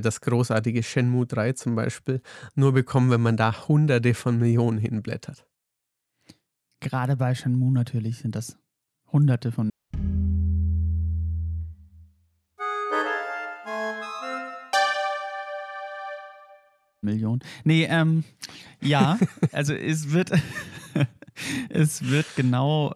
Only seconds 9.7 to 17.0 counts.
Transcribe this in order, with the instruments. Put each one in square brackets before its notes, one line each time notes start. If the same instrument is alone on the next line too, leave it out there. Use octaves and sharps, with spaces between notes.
[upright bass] E2 G3
[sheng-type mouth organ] G#4 F#5
D#4 G#4 A4 B4 C#5 G6
F5 A5
A3 G#5 C6
D#6 E6
C4 F5 E6
[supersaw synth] D5 G5